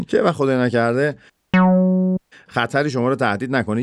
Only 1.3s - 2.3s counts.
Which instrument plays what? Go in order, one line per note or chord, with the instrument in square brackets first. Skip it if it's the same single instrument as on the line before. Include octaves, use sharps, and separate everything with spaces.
[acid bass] F#3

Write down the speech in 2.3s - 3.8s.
خطری شما رو تهدید نکنه.